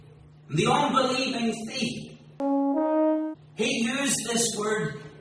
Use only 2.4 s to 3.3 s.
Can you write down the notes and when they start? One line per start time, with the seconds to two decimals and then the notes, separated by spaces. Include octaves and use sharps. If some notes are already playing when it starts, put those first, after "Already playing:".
Already playing: C#4
2.74 D#4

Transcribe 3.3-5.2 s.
he used this word